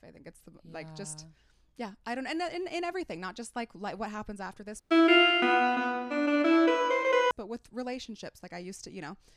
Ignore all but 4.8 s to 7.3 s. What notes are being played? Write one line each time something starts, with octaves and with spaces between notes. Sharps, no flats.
E4
F4
B3
B3
D4
D4
E4
B4
C5
C5
B4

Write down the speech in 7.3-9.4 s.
but with relationships. Like I used to, you know,